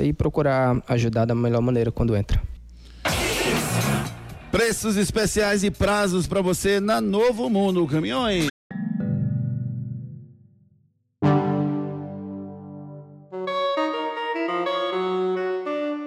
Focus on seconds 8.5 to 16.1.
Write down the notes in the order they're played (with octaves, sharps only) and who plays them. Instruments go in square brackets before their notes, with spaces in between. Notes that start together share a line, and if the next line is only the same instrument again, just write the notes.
[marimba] C3 D#3 F3 G3 A3 B3
F2 G#2 B2 D3
[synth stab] G2 D3 G3
[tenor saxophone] F#3
C#5
D#4
A#4
A#4
E4
F3
C#5
F#3
F#4
D4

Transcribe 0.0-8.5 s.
e procurar ajudar da melhor maneira quando entra. Preços especiais e prazos para você na Novo Mundo Caminhões.